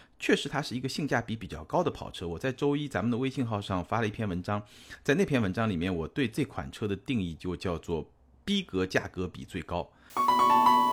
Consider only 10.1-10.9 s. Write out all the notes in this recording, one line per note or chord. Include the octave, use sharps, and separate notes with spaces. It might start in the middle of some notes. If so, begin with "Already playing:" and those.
C#6
B5
C#6
A5
B5